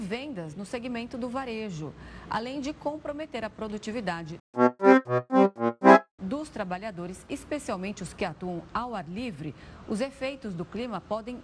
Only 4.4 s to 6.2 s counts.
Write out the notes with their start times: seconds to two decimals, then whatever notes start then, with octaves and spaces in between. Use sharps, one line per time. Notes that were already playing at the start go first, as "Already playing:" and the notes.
4.56 B2
4.82 G3 C4
5.08 B2
5.33 G3 C4
5.58 A#2
5.84 G3 C4 E4 G#4